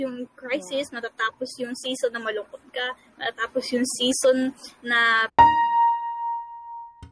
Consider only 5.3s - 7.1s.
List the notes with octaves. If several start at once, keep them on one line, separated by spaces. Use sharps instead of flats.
A#5